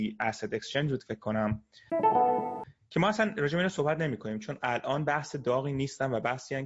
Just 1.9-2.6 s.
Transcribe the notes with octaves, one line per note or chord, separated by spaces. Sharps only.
E4
A4
B3